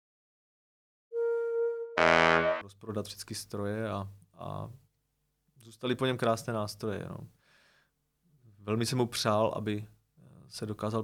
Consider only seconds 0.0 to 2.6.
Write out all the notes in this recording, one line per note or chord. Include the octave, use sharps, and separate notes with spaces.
A#4
E2 D#5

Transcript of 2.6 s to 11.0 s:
rozprodat všechny stroje a, a zůstaly po něm krásné nástroje. No. Velmi jsem mu přál, aby eh, se dokázal